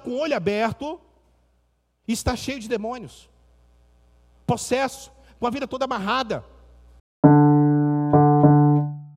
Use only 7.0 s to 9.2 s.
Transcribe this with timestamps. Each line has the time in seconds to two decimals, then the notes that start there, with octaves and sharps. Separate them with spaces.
7.24 D3
8.13 D3
8.43 D3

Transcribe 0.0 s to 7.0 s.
com o olho aberto e está cheio de demônios, possesso, com a vida toda amarrada,